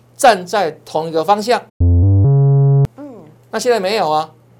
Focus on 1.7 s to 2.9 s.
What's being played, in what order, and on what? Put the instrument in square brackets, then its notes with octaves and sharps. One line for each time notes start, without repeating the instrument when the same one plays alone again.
[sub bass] F2
G2
C#3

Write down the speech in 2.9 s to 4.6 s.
嗯，那现在没有啊，